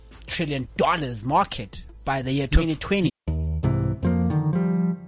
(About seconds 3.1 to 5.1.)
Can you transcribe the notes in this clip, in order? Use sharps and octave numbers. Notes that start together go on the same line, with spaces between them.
D#2
C2 G#2 C3 E3
F2 F3 A#3
D3 D#3
F3 G3